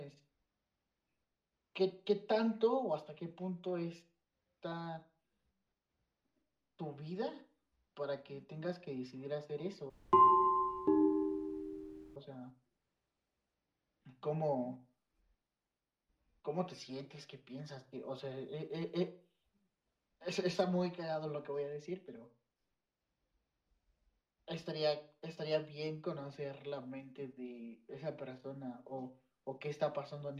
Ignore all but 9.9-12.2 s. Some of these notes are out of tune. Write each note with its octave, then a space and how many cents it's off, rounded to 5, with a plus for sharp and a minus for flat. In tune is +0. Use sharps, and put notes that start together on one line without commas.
F#4 +20 A5 +0 C6 +0
D#4 +0 G4 +0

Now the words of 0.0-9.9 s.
Es... ¿Qué, qué tanto o hasta qué punto está tu vida para que tengas que decidir hacer eso?